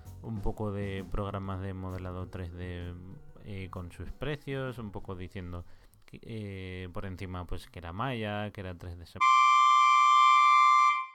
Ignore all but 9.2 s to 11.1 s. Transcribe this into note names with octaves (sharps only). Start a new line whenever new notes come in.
C6 D6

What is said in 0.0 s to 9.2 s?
un poco de programas de modelado 3D eh, con sus precios, un poco diciendo eh, por encima pues que era Maya, que era 3ds